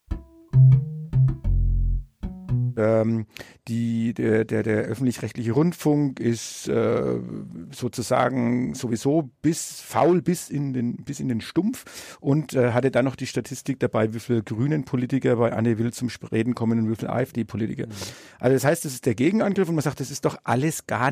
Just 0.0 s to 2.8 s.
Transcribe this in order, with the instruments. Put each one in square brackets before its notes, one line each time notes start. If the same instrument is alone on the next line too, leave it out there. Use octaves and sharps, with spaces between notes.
[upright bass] E4
C3
D#3
C3
E4
F1
F#3
B2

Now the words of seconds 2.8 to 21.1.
Ähm, die, der, der, der öffentlich-rechtliche Rundfunk ist äh, sozusagen sowieso bis faul bis in den, bis in den Stumpf und äh, hatte dann noch die Statistik dabei, wie viele grünen Politiker bei Anne Will zum Reden kommen und wie viele AfD-Politiker. Mhm. Also das heißt, das ist der Gegenangriff und man sagt, das ist doch alles gar